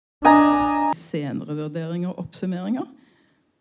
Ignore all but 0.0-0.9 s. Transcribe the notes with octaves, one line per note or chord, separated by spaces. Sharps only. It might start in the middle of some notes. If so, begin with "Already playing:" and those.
D4 D#5 G#5 A#5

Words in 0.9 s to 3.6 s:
senere vurderinger og oppsummeringer?